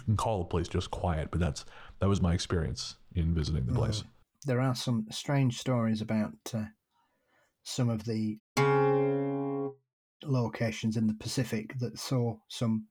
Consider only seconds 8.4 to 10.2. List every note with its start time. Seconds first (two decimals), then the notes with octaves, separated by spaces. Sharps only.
8.57 C#3 C4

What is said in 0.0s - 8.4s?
can call a place just quiet, but that's that was my experience in visiting the place. There are some strange stories about uh, some of the